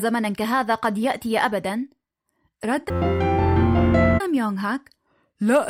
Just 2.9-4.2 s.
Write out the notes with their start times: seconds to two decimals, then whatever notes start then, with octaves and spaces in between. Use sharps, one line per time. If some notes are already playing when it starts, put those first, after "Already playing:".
Already playing: F2
3.02 G3 F5
3.20 E3 G5
3.38 F1 A5
3.56 A#2 G5
3.75 A#1 F5
3.94 F3 E5